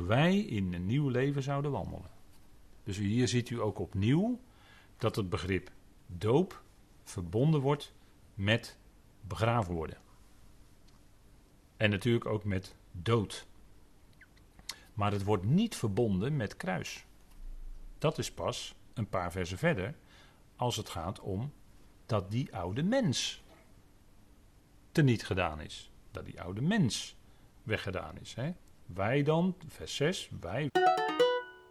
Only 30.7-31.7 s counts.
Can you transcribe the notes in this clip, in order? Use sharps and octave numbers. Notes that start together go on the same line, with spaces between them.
F#4
E5
A4
D#4
B4